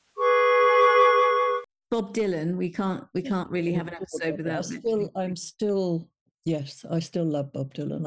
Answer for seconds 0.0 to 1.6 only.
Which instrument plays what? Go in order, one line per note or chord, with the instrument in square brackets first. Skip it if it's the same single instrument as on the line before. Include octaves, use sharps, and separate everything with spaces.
[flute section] G#4 B4 C#6 D6